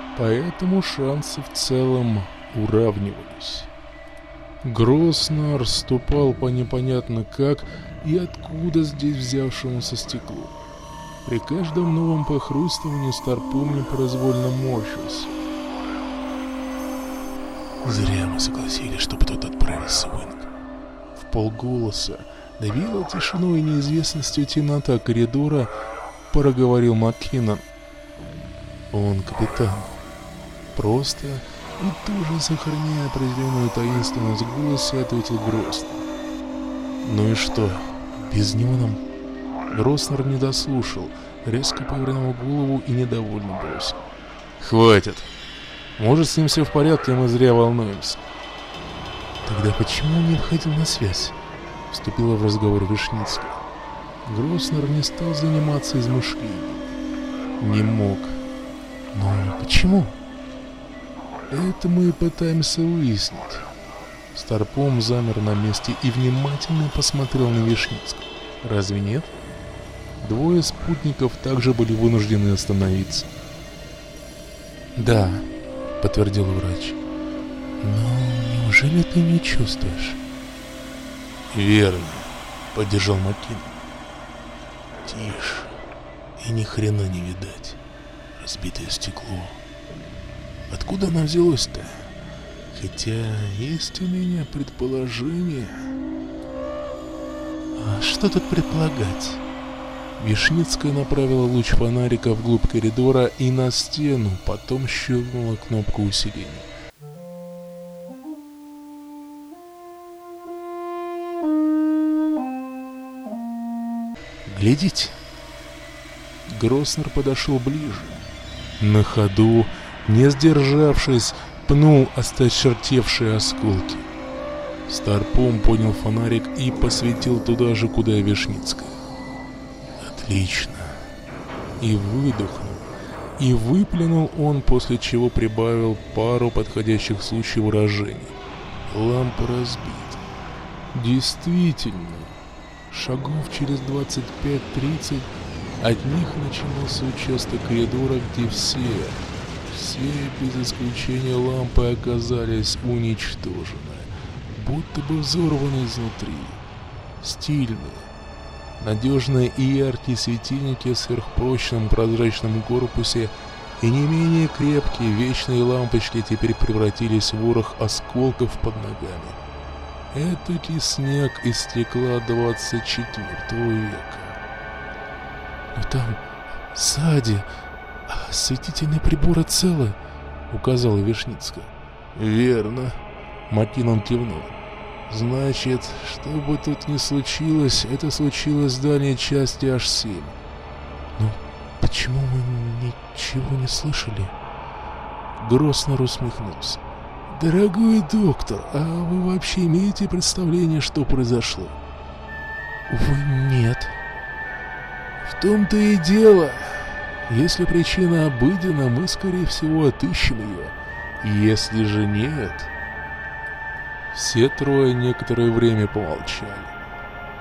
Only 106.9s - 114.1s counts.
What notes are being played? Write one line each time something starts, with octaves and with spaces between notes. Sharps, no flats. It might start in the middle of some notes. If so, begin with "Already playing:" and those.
D3
F3
C4
D#4
D4
F4
F4
D#4
C4
G#3
A#3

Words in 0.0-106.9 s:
поэтому шансы в целом уравнивались. Гроснар ступал по непонятно как и откуда здесь взявшемуся стеклу. При каждом новом похрустывании Старпом непроизвольно морщился. Зря мы согласились, чтобы тот отправился в Инг. В полголоса, давила тишину и неизвестностью темнота коридора, проговорил Маккинон. Он капитан. Просто и тоже сохраняя определенную таинственность в голосе, ответил Грозно. Ну и что, без него нам... Гроснер не дослушал, резко повернул голову и недовольно бросил. «Хватит! Может, с ним все в порядке, мы зря волнуемся». «Тогда почему он не входил на связь?» Вступила в разговор Вишницкая. Гроснер не стал заниматься измышлением. Не мог. «Но почему?» Это мы и пытаемся выяснить. Старпом замер на месте и внимательно посмотрел на Вишницкого. Разве нет? Двое спутников также были вынуждены остановиться. «Да»,— подтвердил врач. «Но неужели ты не чувствуешь?» «Верно»,— поддержал Макин. «Тише, и ни хрена не видать. Разбитое стекло. Откуда оно взялось-то? Хотя есть у меня предположение...» «А что тут предполагать?» Вишницкая направила луч фонарика вглубь коридора и на стену, потом щелкнула кнопку усиления.